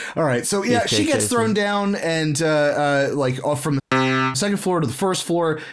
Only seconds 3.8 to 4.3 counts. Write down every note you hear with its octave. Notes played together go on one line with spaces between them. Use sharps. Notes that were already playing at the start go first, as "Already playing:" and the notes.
C3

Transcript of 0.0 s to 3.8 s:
All right, so yeah, she gets thrown down and uh, uh, like off from the